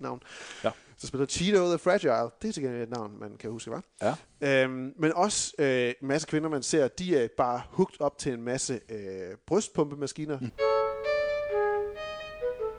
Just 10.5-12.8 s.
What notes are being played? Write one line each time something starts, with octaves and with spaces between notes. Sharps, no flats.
A4 C#5
D5
G#4
D#5
B4
A4